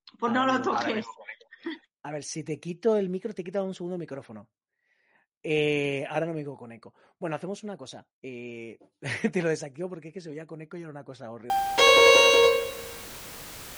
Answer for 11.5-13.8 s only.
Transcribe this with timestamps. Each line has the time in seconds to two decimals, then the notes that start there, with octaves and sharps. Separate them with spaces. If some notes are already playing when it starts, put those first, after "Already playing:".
Already playing: G5
11.78 A#4 C#5
11.87 C5
11.96 A#4
12.06 C5
12.15 A#4
12.24 C5
12.33 A#4
12.43 C5